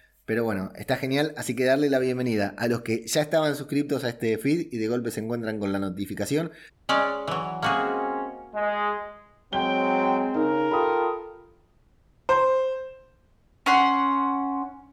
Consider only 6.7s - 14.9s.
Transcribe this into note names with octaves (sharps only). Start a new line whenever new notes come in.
G#3 C#4 D5
E3 F#3
G#3 A#3 C4 C#4 F#4 G#4
G#3
F#3 G#3 C4 G5 G7
C#3 D#4 A#4
F4 G4 A4 B5 D#6
C5
C#4 F#5 C6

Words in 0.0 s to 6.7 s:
Pero bueno, está genial, así que darle la bienvenida a los que ya estaban suscriptos a este feed y de golpe se encuentran con la notificación,